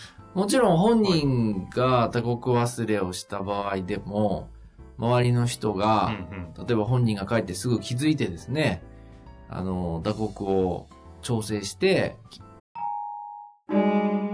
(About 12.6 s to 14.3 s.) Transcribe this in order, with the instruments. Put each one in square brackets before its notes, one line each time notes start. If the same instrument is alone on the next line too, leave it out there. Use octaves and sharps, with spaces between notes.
[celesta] G#5 A#5
[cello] G3 G#3 [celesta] D#4 F#4 D5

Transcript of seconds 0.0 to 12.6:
もちろん本人が打刻忘れをした場合でも、周りの人うんが、うん。例えば本人が帰ってすぐ気づいてですね、あの、打刻を調整して、